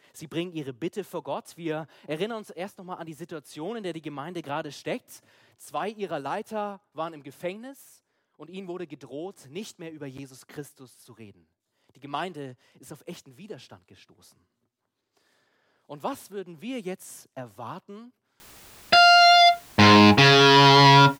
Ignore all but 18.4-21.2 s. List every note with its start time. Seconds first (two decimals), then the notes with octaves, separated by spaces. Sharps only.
18.93 F5
19.79 G#2
20.18 C#3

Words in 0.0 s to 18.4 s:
Sie bringen ihre Bitte vor Gott. Wir erinnern uns erst nochmal an die Situation, in der die Gemeinde gerade steckt. Zwei ihrer Leiter waren im Gefängnis und ihnen wurde gedroht, nicht mehr über Jesus Christus zu reden. Die Gemeinde ist auf echten Widerstand gestoßen. Und was würden wir jetzt erwarten,